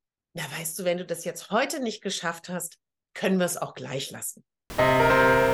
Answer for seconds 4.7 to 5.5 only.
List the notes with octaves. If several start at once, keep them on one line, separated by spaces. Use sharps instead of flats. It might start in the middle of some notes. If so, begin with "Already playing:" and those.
C3 D#5
A#4
C3 C5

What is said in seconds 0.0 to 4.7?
na weißt du, wenn du das jetzt heute nicht geschafft hast, können wir es auch gleich lassen.